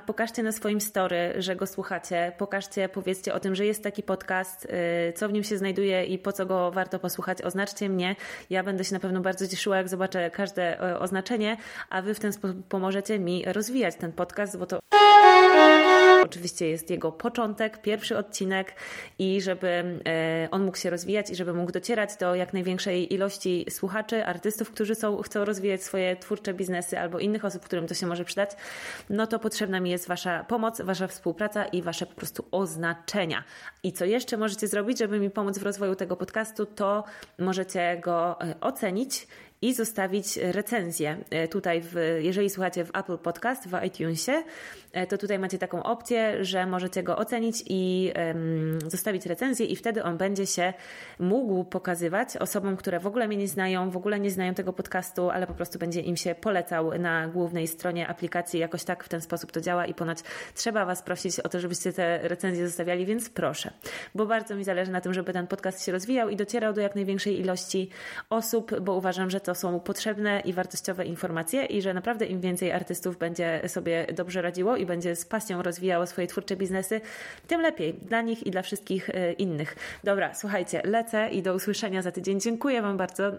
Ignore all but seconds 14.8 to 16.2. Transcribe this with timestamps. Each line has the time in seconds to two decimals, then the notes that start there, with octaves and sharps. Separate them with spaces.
14.93 G#4
15.24 F#4
15.54 D#4
15.85 F#4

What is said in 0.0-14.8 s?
pokażcie na swoim story, że go słuchacie, pokażcie, powiedzcie o tym, że jest taki podcast, e, co w nim się znajduje i po co go warto posłuchać. Oznaczcie mnie. Ja będę się na pewno bardzo cieszyła, jak zobaczę każde e, oznaczenie, a Wy w ten sposób pomożecie mi rozwijać ten podcast, bo to